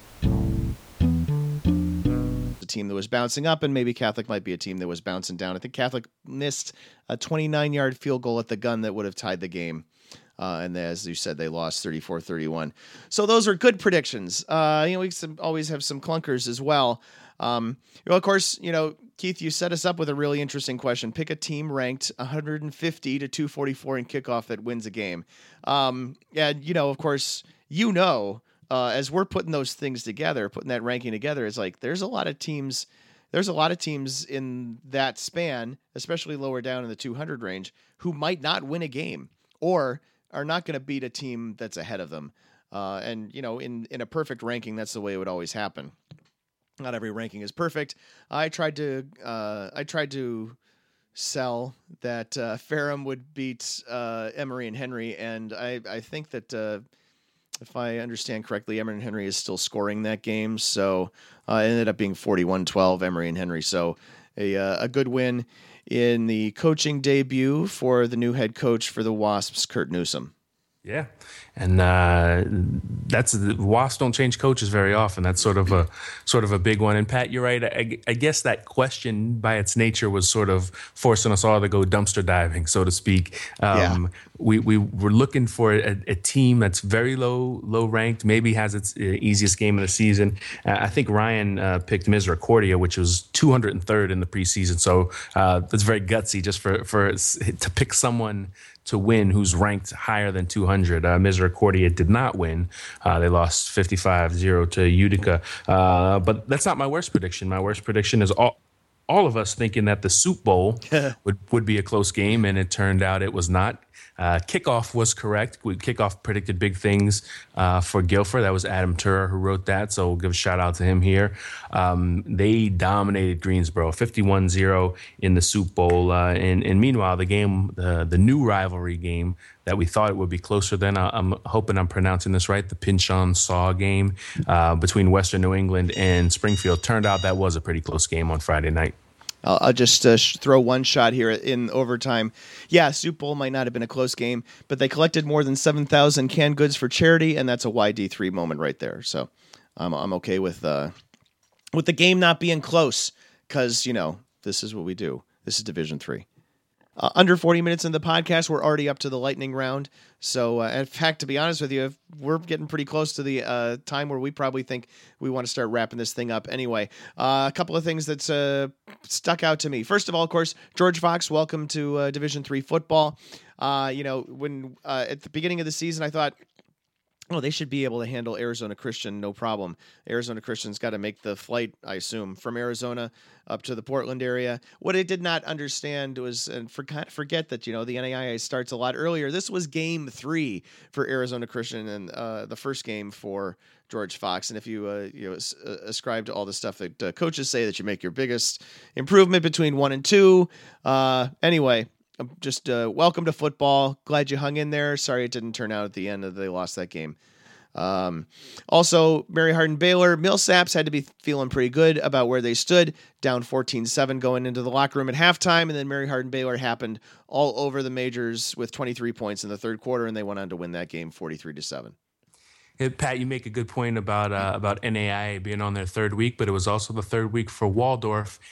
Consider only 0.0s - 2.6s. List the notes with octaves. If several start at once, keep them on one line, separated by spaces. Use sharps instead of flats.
E1 C2 A2 F#3
E2 E3 A#3 B3
D3
E2 F3 D4
F#1 B2 D4